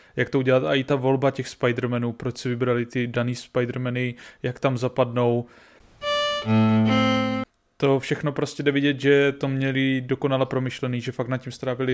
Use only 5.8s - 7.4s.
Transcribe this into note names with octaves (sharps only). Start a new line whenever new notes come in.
D5
A2
C4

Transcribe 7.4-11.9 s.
to všechno prostě jde vidět, že to měli dokonale promyšlený, že fakt nad tím strávili